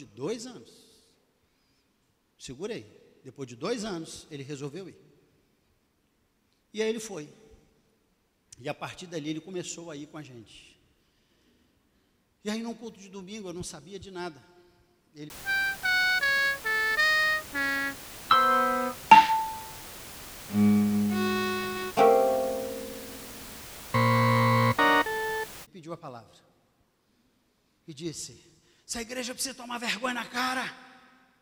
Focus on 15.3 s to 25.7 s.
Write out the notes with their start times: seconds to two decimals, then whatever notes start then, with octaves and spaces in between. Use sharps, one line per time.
15.47 G5
15.84 F#5
16.21 C#5
16.65 A4
16.97 D#5
17.55 C#4
18.31 B3 C5 C6 E6
19.11 A5
20.50 G#2
21.13 F#4
21.97 A3 A#3 C4 C#4 G4 A#4
23.94 A#2 C5 B5 C#6
24.79 D4 A#4 C#5 D#5 F#5 A#5
25.06 A4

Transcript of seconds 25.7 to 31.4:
pediu a palavra. E disse: Essa igreja precisa tomar vergonha na cara.